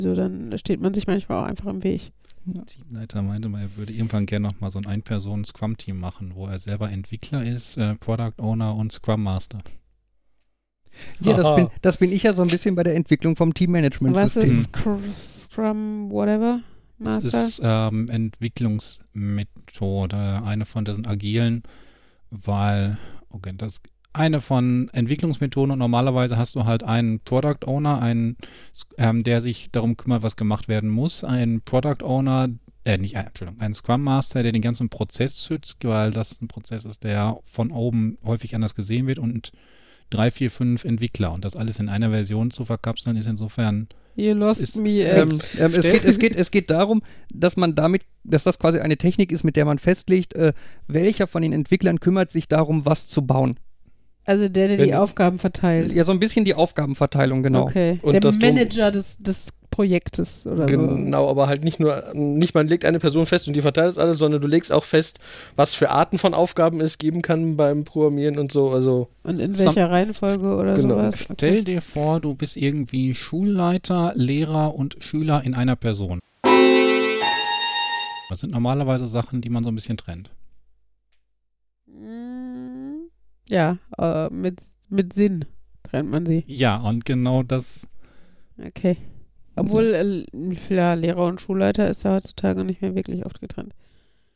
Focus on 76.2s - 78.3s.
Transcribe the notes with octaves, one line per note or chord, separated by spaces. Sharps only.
A3 C4 F#4 B5
G#5 A#5